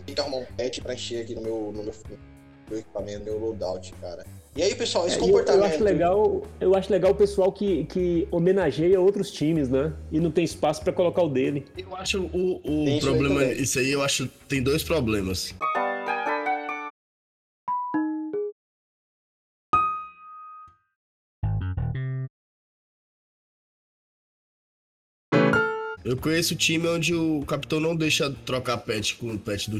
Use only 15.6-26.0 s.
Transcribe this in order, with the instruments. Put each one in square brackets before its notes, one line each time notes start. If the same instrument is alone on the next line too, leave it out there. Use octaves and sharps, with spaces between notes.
[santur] D#5 C#6 D#6
G3 B3 F5 A5
A#4 G5 G#5
D4 A4 A5 B5
F#5
D6
[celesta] B5
D#4
G#4
[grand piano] D#6
[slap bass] G#1
F#2
D#1
C3
[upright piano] C#3 E3 A3 G4 B4 C#5
A4 F6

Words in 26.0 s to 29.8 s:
Eu conheço o time onde o capitão não deixa trocar pet com o pet do